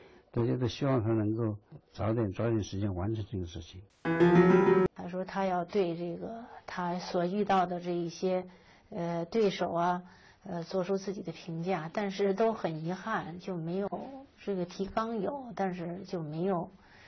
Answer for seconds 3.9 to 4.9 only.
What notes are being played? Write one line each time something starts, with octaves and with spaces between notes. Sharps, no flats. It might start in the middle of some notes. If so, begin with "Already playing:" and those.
E3
F3
F#3
G3
F#3